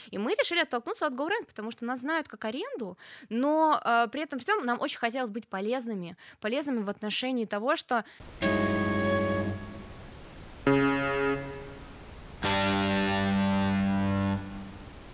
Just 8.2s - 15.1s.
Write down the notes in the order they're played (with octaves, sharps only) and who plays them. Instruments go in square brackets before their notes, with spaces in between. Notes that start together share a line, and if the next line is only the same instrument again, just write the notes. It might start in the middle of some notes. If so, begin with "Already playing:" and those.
[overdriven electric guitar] G2 F#3 [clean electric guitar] G#3 D#4 E4 [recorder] C#5
[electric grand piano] C#3
[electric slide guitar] G2 G3 D4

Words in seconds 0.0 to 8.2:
И мы решили оттолкнуться от GoRent, потому что нас знают как аренду, но э, при этом всем нам очень хотелось быть полезными, полезными в отношении того, что